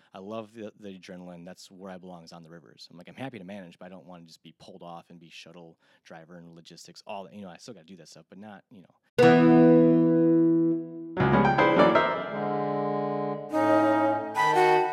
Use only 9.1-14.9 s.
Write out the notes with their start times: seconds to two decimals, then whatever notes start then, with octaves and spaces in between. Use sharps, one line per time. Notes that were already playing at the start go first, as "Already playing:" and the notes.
9.19 E3 B3
11.17 C#2 F#3
11.32 F3 G3 G#3 B3 C#4
11.45 G5
11.58 D4 E4 G#4 B4 C5
11.76 E3 F#3 A#3 C#4 A4 D5
11.95 A#4 C5 D#5 E5
12.27 D3 G#3
13.51 A2 C#4 D#4
14.36 D#3 G5 A5 B5
14.55 F#4